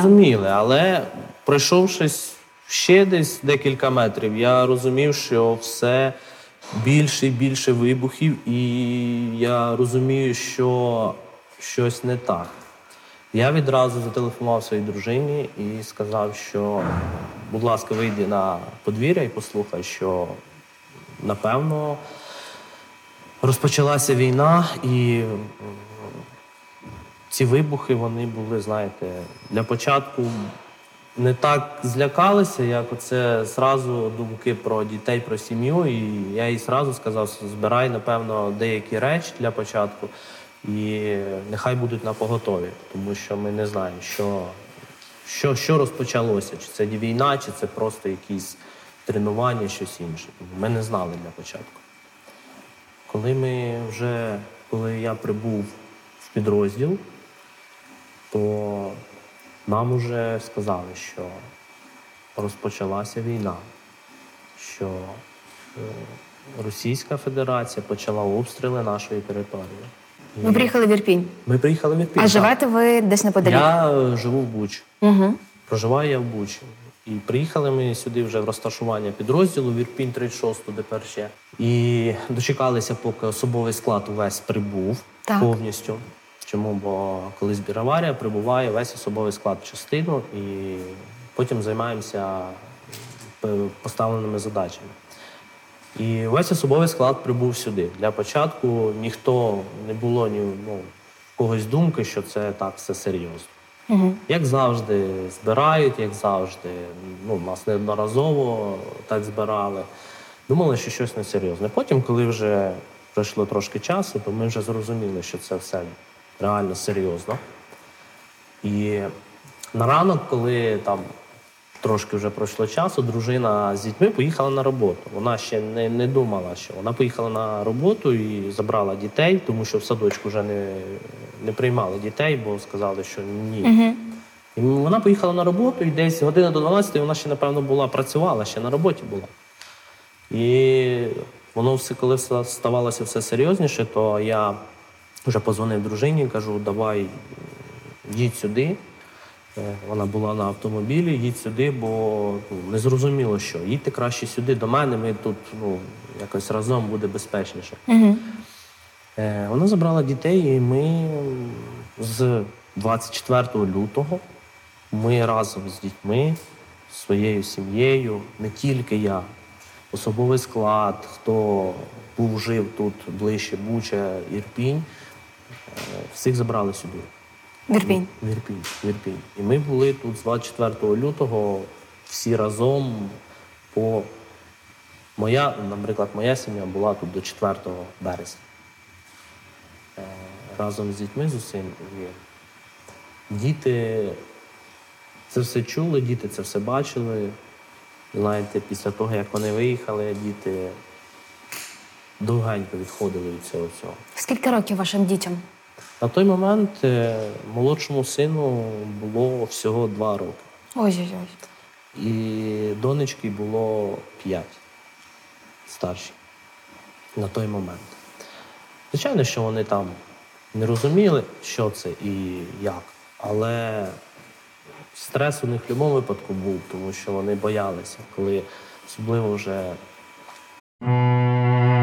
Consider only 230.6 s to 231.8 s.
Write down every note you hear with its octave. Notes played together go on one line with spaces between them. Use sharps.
B2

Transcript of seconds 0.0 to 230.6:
розуміли, але пройшовшись ще десь декілька метрів, я розумів, що все більше і більше вибухів, і я розумію, що щось не так. Я відразу зателефонував своїй дружині і сказав, що, будь ласка, вийди на подвір'я і послухай, що напевно розпочалася війна, і ці вибухи вони були, знаєте, для початку не так злякалися, як оце зразу думки про дітей, про сім'ю. І я їй зразу сказав, збирай, напевно, деякі речі для початку, і нехай будуть на поготові, тому що ми не знаємо, що, що, що розпочалося, чи це війна, чи це просто якісь тренування, щось інше. Ми не знали для початку. Коли ми вже, коли я прибув в підрозділ, то нам вже сказали, що розпочалася війна, що е, Російська Федерація почала обстріли нашої території. Ви приїхали в Ірпінь. Ми приїхали в Ірпінь. А так. живете ви десь неподалік? Я е, живу в Бучі. Угу. Проживаю я в Бучі. І приїхали ми сюди вже в розташування підрозділу в Ірпінь 36 тепер ще. І дочекалися, поки особовий склад увесь прибув Так. повністю. Чому? Бо коли збір аварія, прибуває весь особовий склад в частину і потім займаємося е, поставленими задачами. І весь особовий склад прибув сюди. Для початку ніхто не було ні ну, когось думки, що це так все серйозно. Угу. Як завжди, збирають, як завжди. Ну, нас неодноразово так збирали. Думали, що щось несерйозне. Потім, коли вже пройшло трошки часу, то ми вже зрозуміли, що це все реально серйозно. І на ранок, коли там трошки вже пройшло часу, дружина з дітьми поїхала на роботу. Вона ще не, не думала, що вона поїхала на роботу і забрала дітей, тому що в садочку вже не, не приймали дітей, бо сказали, що ні. Угу. І вона поїхала на роботу, і десь година до 12 вона ще, напевно, була, працювала, ще на роботі була. І воно все, коли ставалося все серйозніше, то я вже позвонив дружині, кажу, давай їдь сюди. Е, Вона була на автомобілі, їдь сюди, бо ну, не зрозуміло що. Їдьте краще сюди до мене, ми тут ну, якось разом буде безпечніше. Угу. Е, Вона забрала дітей, і ми з 24 лютого ми разом з дітьми, своєю сім'єю, не тільки я, особовий склад, хто був жив тут ближче Буча, Ірпінь, е, всіх забрали сюди. В Ірпінь. В Ірпінь, в Ірпінь. І ми були тут з 24 лютого всі разом по. Моя, наприклад, моя сім'я була тут до 4 березня. Е, Разом з дітьми з усім. Діти це все чули, діти це все бачили. Знаєте, після того, як вони виїхали, діти довгенько відходили від цього всього. Скільки років вашим дітям? На той момент е, молодшому сину було всього два роки, Ой-ой-ой. і донечки було п'ять старші на той момент. Звичайно, що вони там не розуміли, що це і як, але стрес у них в будь-якому випадку був, тому що вони боялися, коли особливо вже